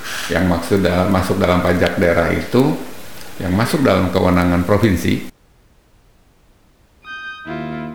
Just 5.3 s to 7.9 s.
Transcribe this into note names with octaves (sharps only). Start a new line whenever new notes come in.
D#6 G6
D#2 E4 F4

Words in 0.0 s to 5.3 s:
Yang maksud dalam, masuk dalam pajak daerah itu yang masuk dalam kewenangan provinsi.